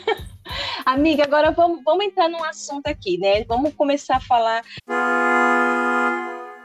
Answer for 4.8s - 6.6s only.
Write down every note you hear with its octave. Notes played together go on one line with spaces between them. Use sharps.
B3 F4 G#4